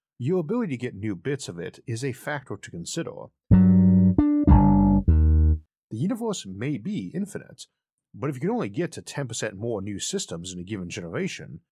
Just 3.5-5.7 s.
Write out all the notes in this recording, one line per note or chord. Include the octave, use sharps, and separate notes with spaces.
G2 F#3
D4
F#1 F2 G3 D4
D#2